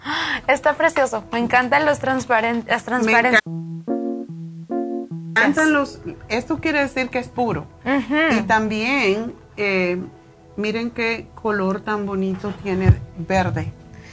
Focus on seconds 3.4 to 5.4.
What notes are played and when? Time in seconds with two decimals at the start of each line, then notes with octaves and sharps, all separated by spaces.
3.46 E3
3.88 A#3 C#4 F4
4.29 E3
4.70 A#3 C#4 F4
5.11 E3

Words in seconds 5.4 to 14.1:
Me encantan los. Esto quiere decir que es puro. Y también eh, Miren qué color tan bonito tiene verde.